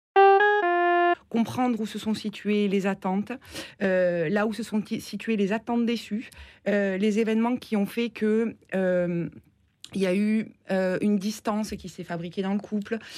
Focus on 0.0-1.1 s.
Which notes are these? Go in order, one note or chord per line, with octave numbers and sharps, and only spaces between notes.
G4
G#4
F4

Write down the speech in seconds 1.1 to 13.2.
comprendre où se sont situées les attentes, là où se sont situées les attentes déçues, les événements qui ont fait que il y a eu euh, une distance qui s'est fabriquée dans le couple,